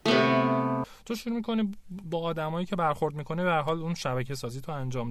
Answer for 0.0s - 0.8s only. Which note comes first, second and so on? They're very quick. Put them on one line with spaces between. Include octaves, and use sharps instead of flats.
A3 B3 C3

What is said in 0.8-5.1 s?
تو شروع می‌کنی با آدمایی که برخورد می‌کنه به حال اون شبکه سازی تو انجام